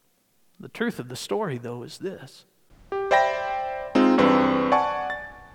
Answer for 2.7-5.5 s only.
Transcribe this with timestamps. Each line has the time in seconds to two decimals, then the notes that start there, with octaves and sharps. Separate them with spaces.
2.92 G4
3.11 C5 D5 E5 G5 B5 A#6
3.95 G#3 C4 D#4 F4
4.18 E2 G2 C4 B4
4.72 D5 F#5 G#5 A5 C#6
5.10 A6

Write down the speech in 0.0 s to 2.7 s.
The truth of the story, though, is this